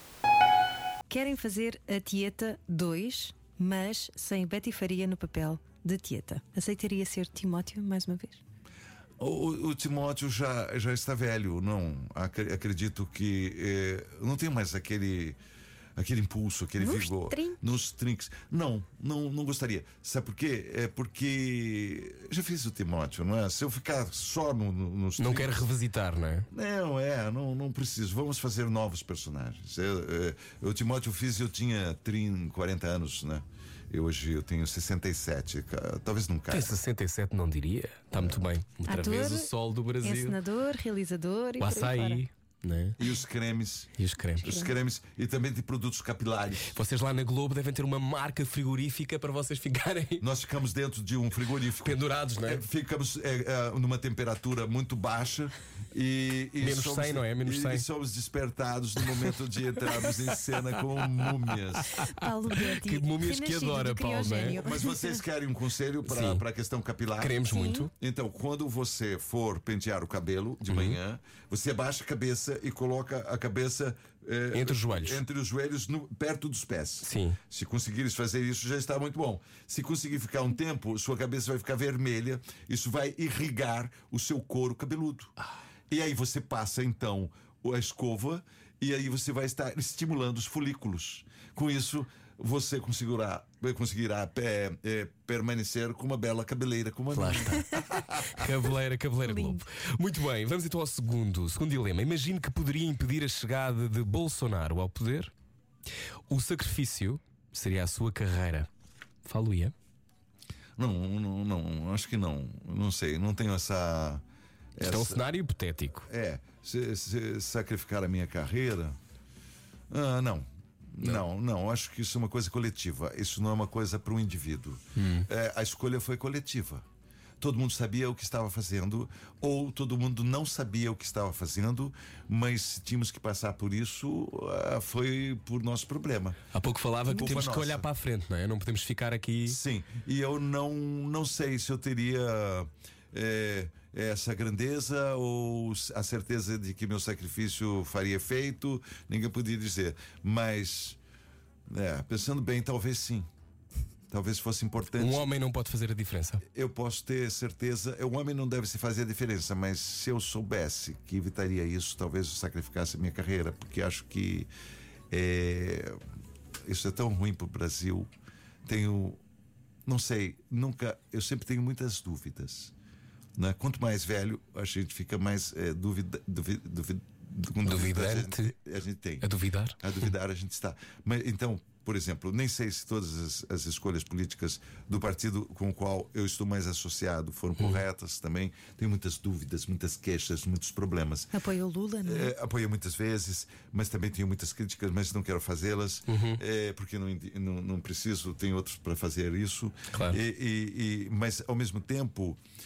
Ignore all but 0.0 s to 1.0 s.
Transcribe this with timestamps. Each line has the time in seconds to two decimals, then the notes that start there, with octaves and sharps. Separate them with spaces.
0.24 G#5
0.41 F#5